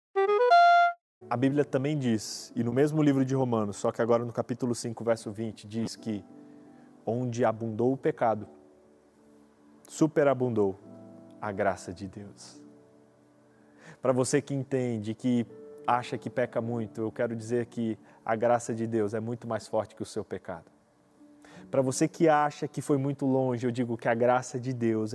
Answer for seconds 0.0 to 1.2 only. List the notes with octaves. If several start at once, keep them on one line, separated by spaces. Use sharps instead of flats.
G4
G#4
B4
F5